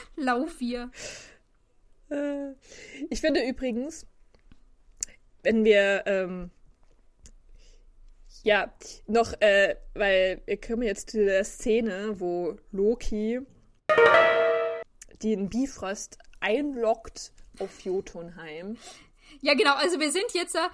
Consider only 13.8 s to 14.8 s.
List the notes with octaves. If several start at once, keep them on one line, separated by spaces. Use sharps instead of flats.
D#5
A#4
D5
E5